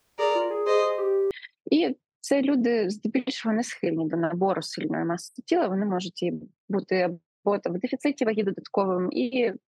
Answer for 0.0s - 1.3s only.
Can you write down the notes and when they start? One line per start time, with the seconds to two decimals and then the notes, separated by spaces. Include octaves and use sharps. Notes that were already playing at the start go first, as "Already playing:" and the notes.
0.18 G#4 A#4 D5
0.35 F4
0.50 G#4
0.66 G#4 C5 D#5
0.82 G#4
0.98 G4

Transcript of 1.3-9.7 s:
І це люди здебільшого не схильні до набору сильної маси тіла. Вони можуть і бути або в дефіциті ваги додатковим і